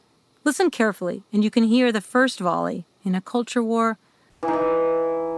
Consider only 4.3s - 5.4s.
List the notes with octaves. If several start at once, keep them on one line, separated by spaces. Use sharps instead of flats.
E3
D#4
E3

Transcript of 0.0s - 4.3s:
Listen carefully, and you can hear the first volley in a culture war